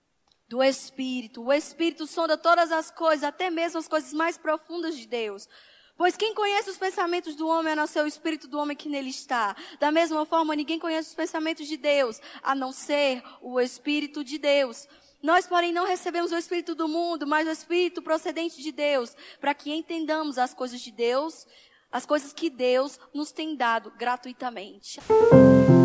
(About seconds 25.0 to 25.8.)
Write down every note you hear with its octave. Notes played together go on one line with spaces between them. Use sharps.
A4
A#4
F2 C3 G3 C5
C3 F3